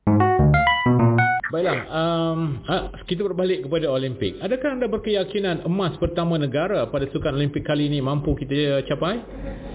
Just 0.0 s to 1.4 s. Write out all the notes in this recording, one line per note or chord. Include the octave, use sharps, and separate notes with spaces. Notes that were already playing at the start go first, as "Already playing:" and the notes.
G#2
F#4
D2
F5
B5
B2
A#2
F#5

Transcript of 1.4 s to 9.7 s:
baiklah um, kita berbalik kepada olimpik. Adakah anda berkeyakinan emas pertama negara pada sukan olimpik kali ini mampu kita capai?